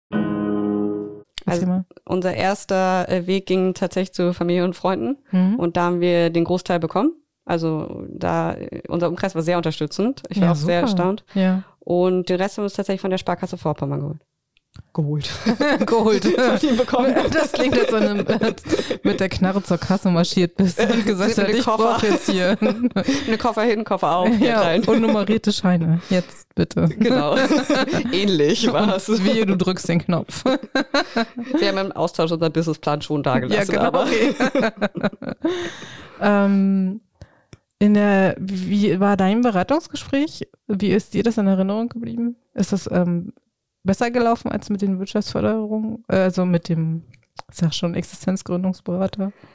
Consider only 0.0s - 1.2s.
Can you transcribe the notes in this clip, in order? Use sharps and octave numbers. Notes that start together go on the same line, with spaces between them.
C#2 G#2 E3 G#3 F#6